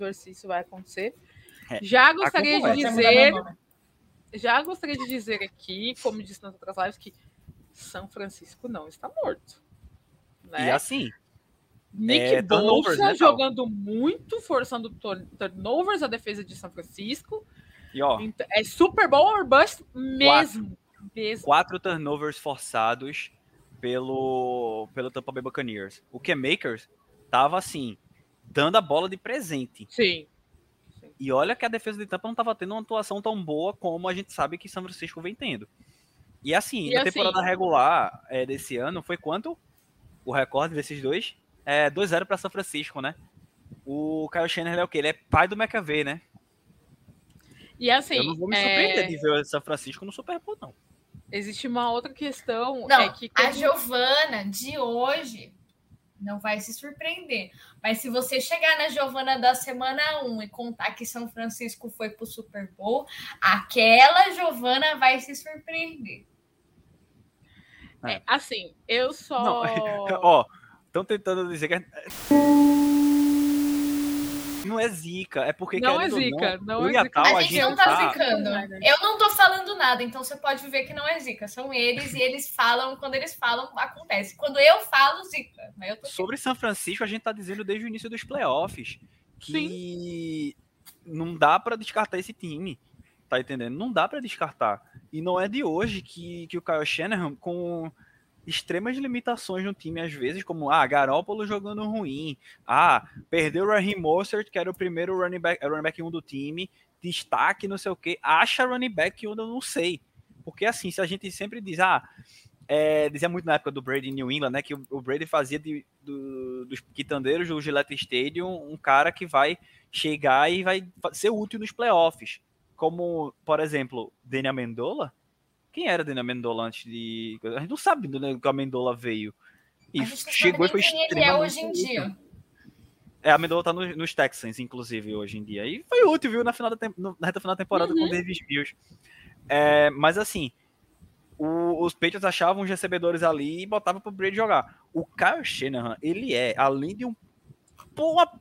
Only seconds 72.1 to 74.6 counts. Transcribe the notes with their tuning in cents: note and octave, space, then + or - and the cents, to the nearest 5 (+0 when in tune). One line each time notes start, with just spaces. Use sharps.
D4 -25